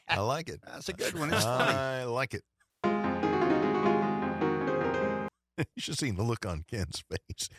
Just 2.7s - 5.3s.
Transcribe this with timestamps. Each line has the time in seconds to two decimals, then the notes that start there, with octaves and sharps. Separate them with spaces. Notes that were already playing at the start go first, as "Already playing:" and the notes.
2.84 G#3 F4
3.04 F2
3.23 D#3 G#4
3.33 F#4
3.41 C#4 F4
3.50 D#4 F#4
3.62 G#3 G#4
3.74 F#4
3.83 G#3 F4 G#4
4.02 G#3
4.22 F2
4.41 D#3 F#4 A#4
4.61 C#4
4.67 G#4 C5
4.81 F2 A#4
4.94 G#4 C5
5.01 G#3